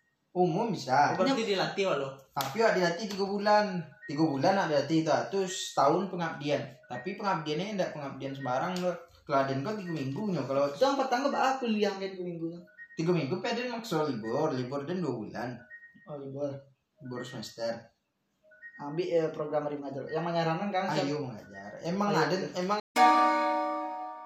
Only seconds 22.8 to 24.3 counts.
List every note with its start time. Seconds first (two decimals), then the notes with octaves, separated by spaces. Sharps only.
22.96 D#4 D5 F#5 G#5